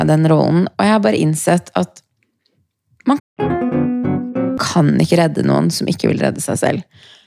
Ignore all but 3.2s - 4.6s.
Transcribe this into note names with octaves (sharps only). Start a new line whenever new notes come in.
E2 C3 E3 G#4
F4
B3
F2 D3 F3 B3
G2 D3 F#3
A#2 F#3 C4